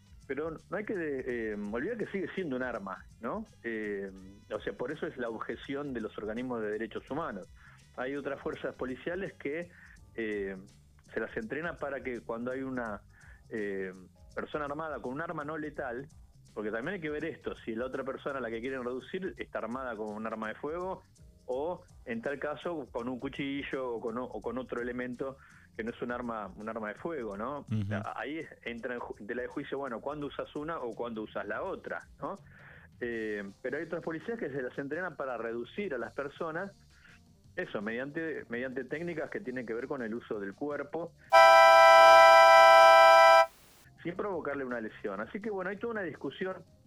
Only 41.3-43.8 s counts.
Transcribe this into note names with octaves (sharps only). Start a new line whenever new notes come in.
E5 G5 B5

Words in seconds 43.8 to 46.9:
sin provocarle una lesión. Así que bueno, hay toda una discusión